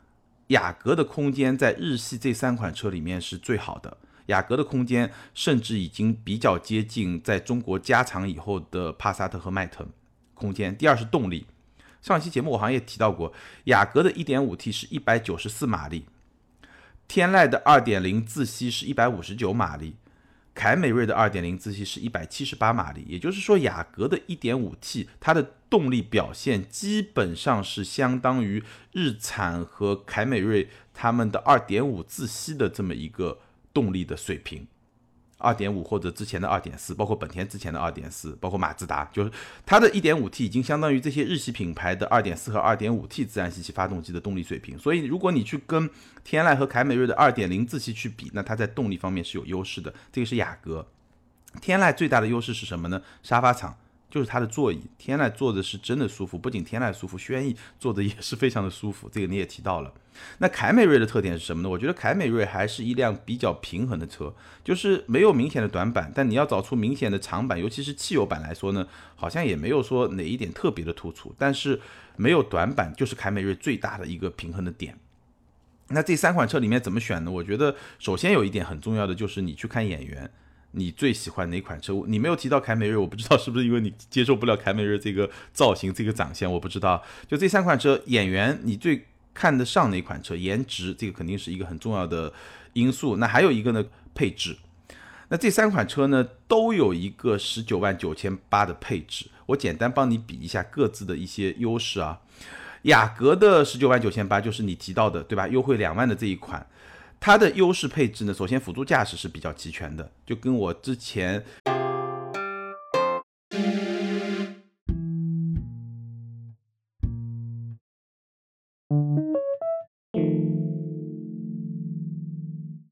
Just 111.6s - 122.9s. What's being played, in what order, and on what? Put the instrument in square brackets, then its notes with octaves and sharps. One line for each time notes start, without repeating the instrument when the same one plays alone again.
[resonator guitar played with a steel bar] C3 F4 G4 G#4
G3
F2 F3 C5
[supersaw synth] G3 G#3 F4
[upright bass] E3
A#2
A#2
[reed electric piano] D3
D#4
C#5
E5
[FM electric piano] D#3 F3 A3